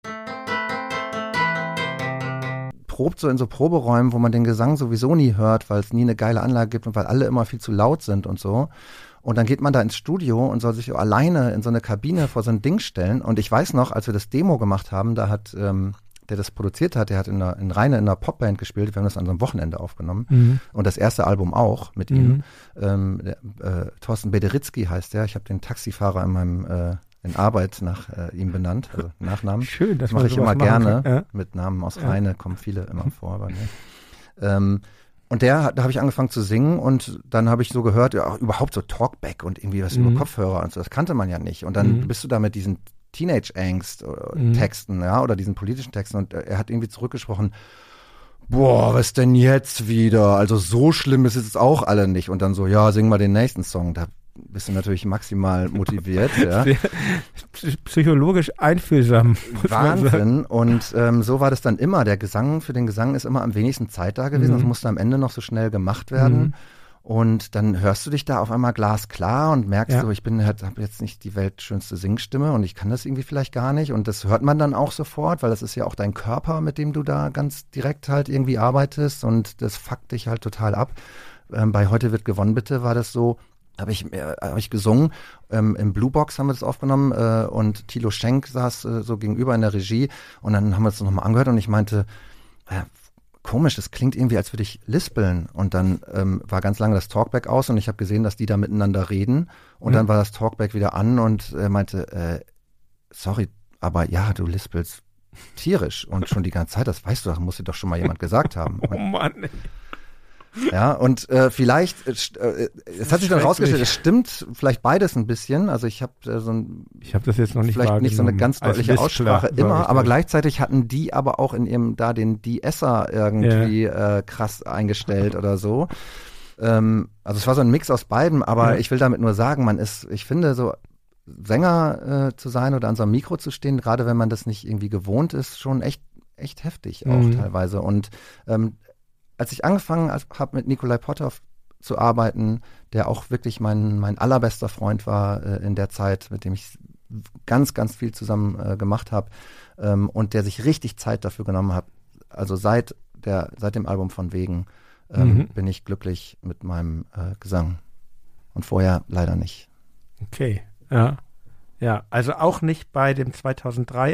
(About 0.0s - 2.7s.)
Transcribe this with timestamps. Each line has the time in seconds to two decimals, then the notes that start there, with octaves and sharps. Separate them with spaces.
0.04 A3
0.27 C4
0.47 A3 B4
0.69 C4
0.90 A3 C5
1.13 A3
1.34 E3 B4
1.55 C4
1.77 C3 C5
1.99 C3
2.21 C3
2.42 C3